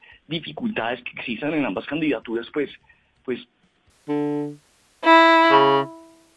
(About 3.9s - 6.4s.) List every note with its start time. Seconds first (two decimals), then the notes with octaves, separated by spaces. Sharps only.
4.09 D3
5.04 E4
5.51 C#3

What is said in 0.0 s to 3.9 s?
dificultades que existan en ambas candidaturas, pues, pues